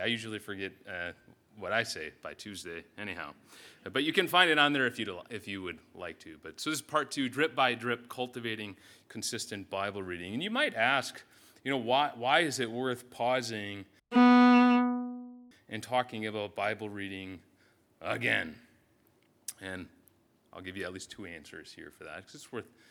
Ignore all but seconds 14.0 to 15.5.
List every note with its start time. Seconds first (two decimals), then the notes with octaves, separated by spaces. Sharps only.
14.13 B3